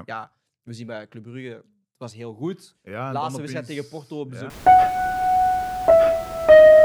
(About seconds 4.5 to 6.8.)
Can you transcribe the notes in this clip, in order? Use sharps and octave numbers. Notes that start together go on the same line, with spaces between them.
F#5
E5
D#5